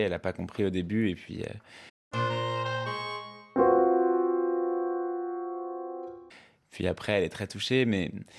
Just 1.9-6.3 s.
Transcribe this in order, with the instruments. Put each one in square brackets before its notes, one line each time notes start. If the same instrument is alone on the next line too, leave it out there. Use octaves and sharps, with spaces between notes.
[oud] A#2 [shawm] D4 [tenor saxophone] C5
[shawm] A#5
[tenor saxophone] C5 [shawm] G5
[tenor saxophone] G#3 [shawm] C#6
[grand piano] C4 F4 F#4 B4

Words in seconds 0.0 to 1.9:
Elle n'a pas compris au début. Et puis,